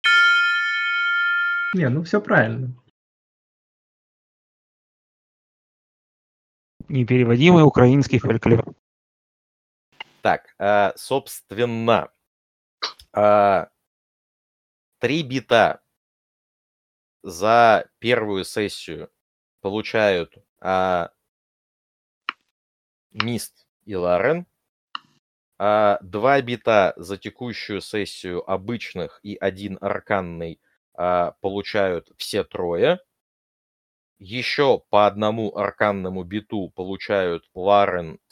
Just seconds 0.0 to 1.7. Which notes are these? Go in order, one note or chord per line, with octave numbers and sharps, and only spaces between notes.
F6 A6 C#7 D#7 G7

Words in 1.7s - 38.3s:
Не, ну все правильно. Непереводимый украинский фольклор. Так, э, собственно, э, три бита за первую сессию получают э, Мист и Ларен. Два бита за текущую сессию обычных и один арканный получают все трое. Еще по одному арканному биту получают Ларен